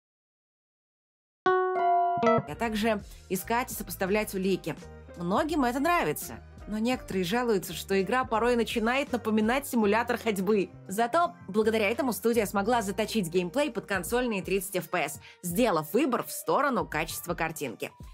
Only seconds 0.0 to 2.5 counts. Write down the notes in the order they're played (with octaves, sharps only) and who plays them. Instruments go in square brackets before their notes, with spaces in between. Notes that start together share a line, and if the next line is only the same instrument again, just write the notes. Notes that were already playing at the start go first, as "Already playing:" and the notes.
[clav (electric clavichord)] F#4
[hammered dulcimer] F5 B5
[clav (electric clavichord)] A#3 E5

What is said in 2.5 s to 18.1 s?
а также искать и сопоставлять улики. Многим это нравится, но некоторые жалуются, что игра порой начинает напоминать симулятор ходьбы. Зато благодаря этому студия смогла заточить геймплей под консольные 30 FPS, сделав выбор в сторону качества картинки.